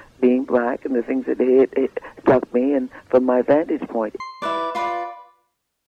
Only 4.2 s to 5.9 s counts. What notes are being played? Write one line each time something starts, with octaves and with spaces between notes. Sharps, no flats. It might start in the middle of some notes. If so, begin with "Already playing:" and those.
Already playing: C6
E4 B4 D5
F4 B4 D5 B5